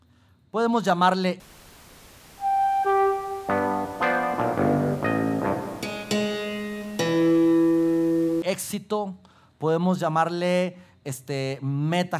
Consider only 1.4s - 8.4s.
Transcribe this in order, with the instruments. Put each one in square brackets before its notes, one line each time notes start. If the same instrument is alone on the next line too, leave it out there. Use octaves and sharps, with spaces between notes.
[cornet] G5
G4
[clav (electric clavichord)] G2 B3
F3 B3 C5 D5
B1 A#2
G1 C#2
A1 D#5
C2 G2
[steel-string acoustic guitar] G#3
G#3
E3